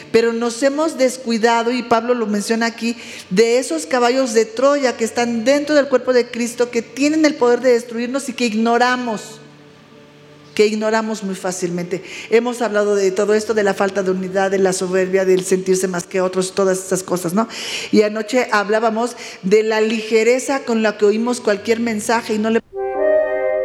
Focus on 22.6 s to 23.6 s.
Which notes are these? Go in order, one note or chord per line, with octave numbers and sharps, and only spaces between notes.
G4 C5
D4 D#5
G4 C5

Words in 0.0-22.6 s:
pero nos hemos descuidado, y Pablo lo menciona aquí, de esos caballos de Troya que están dentro del cuerpo de Cristo, que tienen el poder de destruirnos y que ignoramos que ignoramos muy fácilmente. Hemos hablado de todo esto, de la falta de unidad, de la soberbia, del sentirse más que otros, todas estas cosas, ¿no? Y anoche hablábamos de la ligereza con la que oímos cualquier mensaje y no le